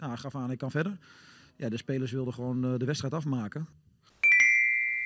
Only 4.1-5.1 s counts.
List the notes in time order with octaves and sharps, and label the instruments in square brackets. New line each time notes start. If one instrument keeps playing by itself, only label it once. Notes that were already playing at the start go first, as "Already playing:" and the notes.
[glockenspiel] D7
B6
C7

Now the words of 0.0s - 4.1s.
Nou, hij gaf aan, ik kan verder. Ja, de spelers wilden gewoon eh, de wedstrijd afmaken.